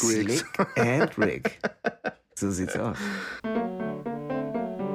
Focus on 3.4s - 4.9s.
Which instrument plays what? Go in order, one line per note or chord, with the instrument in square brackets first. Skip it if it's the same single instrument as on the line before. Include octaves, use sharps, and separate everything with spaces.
[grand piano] A3
[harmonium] F#3 [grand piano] A#3
[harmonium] D3 [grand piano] A3
[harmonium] D3 [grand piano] A#3
[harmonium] A3 [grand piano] C4
[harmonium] F#3 [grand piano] A#3
[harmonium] D3 [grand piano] G3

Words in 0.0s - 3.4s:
Ricks. Slick and Rick. so sieht's aus.